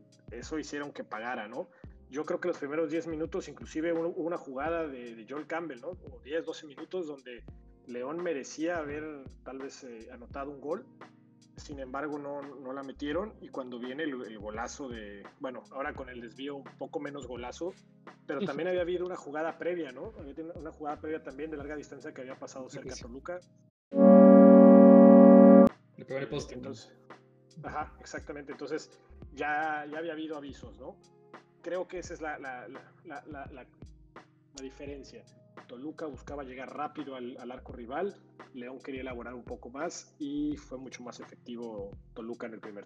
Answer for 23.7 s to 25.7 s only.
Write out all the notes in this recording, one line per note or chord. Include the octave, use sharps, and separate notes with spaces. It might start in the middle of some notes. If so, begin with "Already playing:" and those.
G3 A#3 C#4